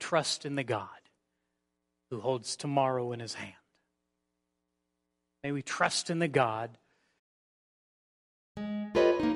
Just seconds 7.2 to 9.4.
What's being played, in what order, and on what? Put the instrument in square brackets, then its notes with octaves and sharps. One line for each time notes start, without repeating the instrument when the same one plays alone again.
[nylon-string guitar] G#3
F4 G4 A4 B4 C#5 D#5
A#3 D#4